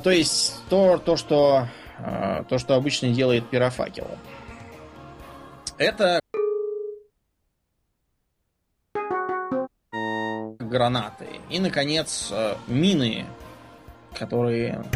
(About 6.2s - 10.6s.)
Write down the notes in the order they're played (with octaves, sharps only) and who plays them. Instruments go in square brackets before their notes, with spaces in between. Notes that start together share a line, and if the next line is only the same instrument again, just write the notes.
[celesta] G#4 A4
[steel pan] G#4
F#4
F#4
C4
[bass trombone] A2 [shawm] A#5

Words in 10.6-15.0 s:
гранаты. И, наконец, э, мины, которые